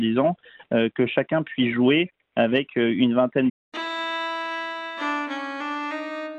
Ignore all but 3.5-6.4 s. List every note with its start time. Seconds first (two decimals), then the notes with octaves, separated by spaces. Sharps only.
3.74 E4
4.98 D4
5.29 C#4
5.60 D4
5.91 D#4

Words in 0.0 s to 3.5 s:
10 ans, que chacun puisse jouer avec une vingtaine